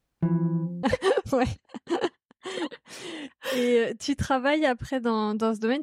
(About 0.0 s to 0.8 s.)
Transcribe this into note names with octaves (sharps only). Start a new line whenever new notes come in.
E3 F3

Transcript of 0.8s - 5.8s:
ouais. Et euh, tu travailles après dans, dans ce domaine.